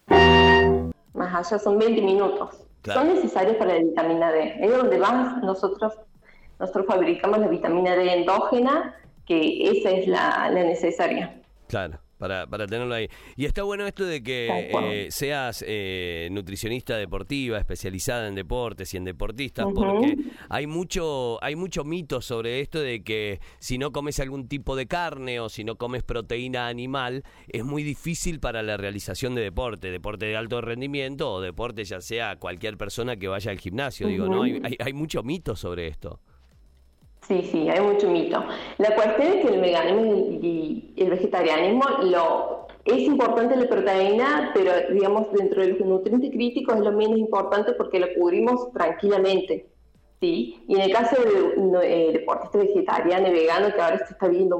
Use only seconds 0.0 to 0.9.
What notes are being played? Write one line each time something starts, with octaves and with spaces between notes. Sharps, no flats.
E2 F#4 G4 F5 A#5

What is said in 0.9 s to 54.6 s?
más allá, son 20 minutos. Son necesarios para la vitamina D. Es donde más nosotros, nosotros fabricamos la vitamina D endógena, que esa es la, la necesaria. Claro para, para tenerlo ahí. Y está bueno esto de que eh, seas eh, nutricionista deportiva, especializada en deportes y en deportistas, porque hay mucho, hay mucho mito sobre esto de que si no comes algún tipo de carne o si no comes proteína animal, es muy difícil para la realización de deporte, deporte de alto rendimiento o deporte ya sea cualquier persona que vaya al gimnasio. Digo, ¿no? Hay, hay, hay mucho mito sobre esto. Sí, sí, hay mucho mito. La cuestión es que el veganismo y el vegetarianismo lo es importante la proteína, pero digamos dentro de los nutrientes críticos es lo menos importante porque lo cubrimos tranquilamente. ¿sí? Y en el caso de eh, deportistas vegetarianos y veganos, que ahora se está viendo